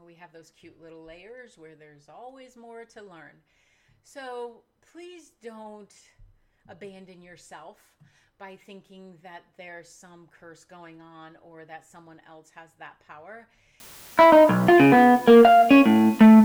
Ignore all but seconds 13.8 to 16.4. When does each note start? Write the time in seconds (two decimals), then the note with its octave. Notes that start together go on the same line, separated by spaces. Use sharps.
14.19 E4
14.32 D#4
14.49 B1
14.68 F4
14.80 C#3
14.92 B3
15.28 A#3
15.45 F5
15.71 C#4
15.86 A2
16.21 A3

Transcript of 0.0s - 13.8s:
we have those cute little layers where there's always more to learn. So please don't abandon yourself by thinking that there's some curse going on or that someone else has that power